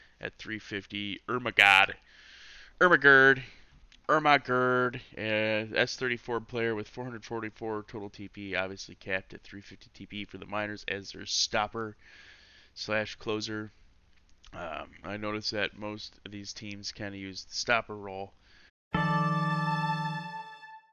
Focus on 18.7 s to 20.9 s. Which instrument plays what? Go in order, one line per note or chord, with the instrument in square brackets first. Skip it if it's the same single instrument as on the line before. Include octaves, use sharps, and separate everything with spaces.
[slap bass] D#3 [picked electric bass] F3 [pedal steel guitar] A4 D5 [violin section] A5